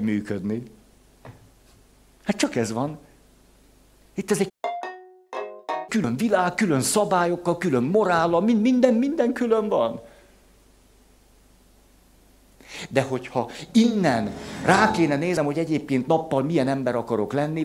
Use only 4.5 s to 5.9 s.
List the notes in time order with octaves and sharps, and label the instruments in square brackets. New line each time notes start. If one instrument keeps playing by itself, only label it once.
[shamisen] F5
F#4
G#3 F#4 C5
E3 D#4 F#4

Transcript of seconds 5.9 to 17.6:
külön világ, külön szabályokkal, külön morállal, minden, minden külön van. De hogyha innen rá kéne nézem, hogy egyébként nappal milyen ember akarok lenni,